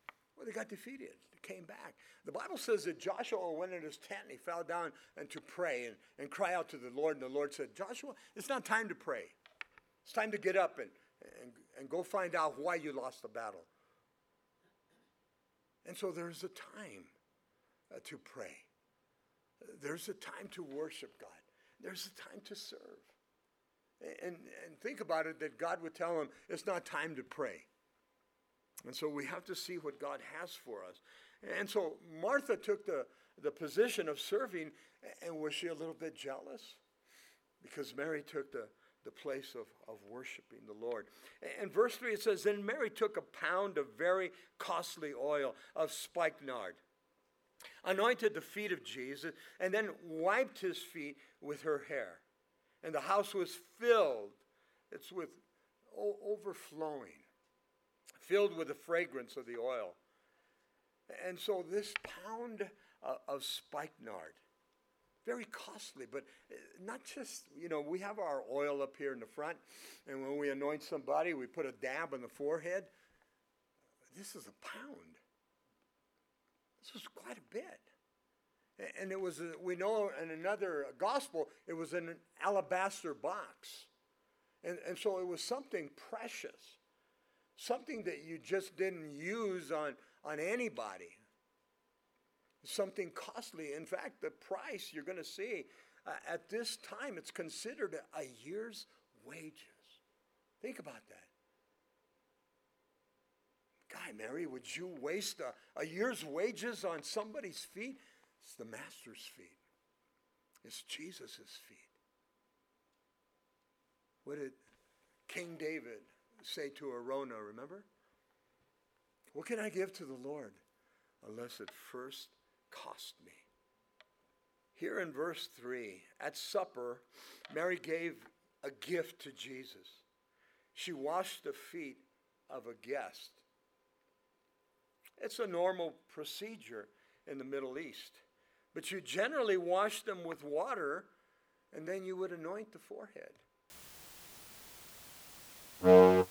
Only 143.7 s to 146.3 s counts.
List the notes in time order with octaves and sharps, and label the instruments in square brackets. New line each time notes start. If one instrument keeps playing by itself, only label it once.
[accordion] F#2